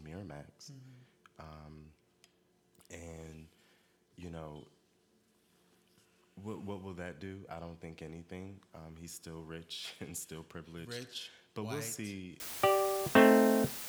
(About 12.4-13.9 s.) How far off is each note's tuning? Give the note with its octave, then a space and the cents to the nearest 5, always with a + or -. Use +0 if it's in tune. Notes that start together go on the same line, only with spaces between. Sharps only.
G4 -15 D5 +0
A3 +0 C4 +0 D#4 +0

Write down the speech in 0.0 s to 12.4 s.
Miramax. Um, and you know, what what will that do? I don't think anything. Um, he's still rich and still privileged. Rich, but white, we'll see